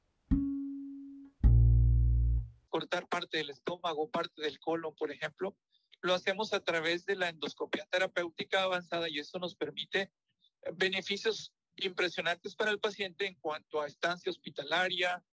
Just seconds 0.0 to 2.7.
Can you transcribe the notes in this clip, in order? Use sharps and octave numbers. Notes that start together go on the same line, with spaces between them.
C#4
A#1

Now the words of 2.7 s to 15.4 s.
cortar parte del estómago, parte del colon, por ejemplo. lo hacemos a través de la endoscopia terapéutica avanzada y eso nos permite beneficios impresionantes para el paciente en cuanto a estancia hospitalaria.